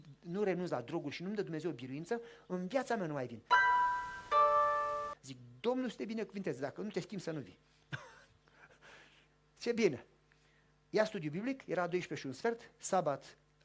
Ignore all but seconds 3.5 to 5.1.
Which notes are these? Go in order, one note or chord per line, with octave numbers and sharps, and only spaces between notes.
B5 F6 G6
A4 D5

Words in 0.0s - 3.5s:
nu renunț la droguri și nu-mi dă Dumnezeu biruință, în viața mea nu mai vin.